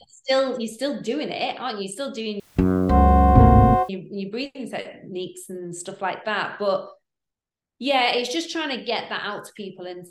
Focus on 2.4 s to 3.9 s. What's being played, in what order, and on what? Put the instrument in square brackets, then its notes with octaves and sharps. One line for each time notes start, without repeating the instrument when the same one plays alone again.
[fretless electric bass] F#2 [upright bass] E4
[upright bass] C#2 [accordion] F#4 C5
[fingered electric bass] G1 G#2 [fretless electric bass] C3 A3 A#3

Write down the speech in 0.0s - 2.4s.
still you're still doing it, aren't you? You're still doing